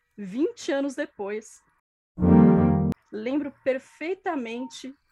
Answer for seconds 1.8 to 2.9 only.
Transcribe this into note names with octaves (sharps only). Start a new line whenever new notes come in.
F2 D#3 G3 A#3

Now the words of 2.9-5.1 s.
lembro perfeitamente